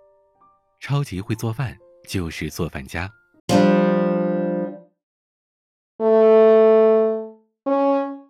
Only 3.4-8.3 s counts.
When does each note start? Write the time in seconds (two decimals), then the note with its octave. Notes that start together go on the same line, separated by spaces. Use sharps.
3.49 F3 G3 D4
6.02 A3
7.67 C#4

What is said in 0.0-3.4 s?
超级会做饭就是做饭家。